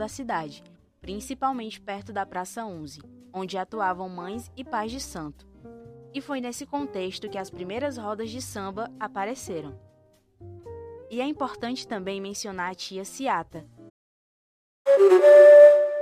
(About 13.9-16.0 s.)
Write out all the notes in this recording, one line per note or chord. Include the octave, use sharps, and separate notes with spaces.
C#5
G4
F#4
D5